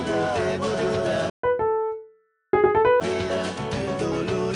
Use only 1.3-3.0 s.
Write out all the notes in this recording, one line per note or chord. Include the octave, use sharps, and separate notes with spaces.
B4
A4
G#4
G#4
A4
B4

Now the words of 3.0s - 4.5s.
vida el dolor